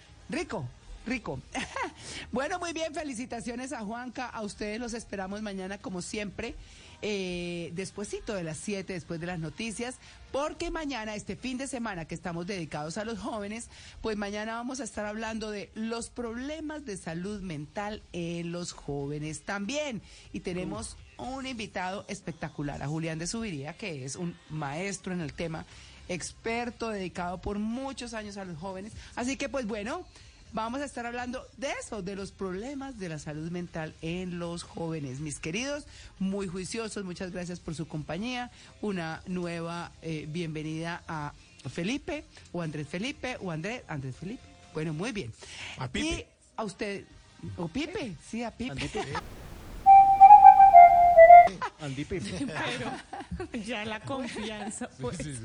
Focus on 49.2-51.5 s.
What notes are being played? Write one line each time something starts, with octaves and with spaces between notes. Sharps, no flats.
G5
G5
G#5
G5
G5
F5
E5
F5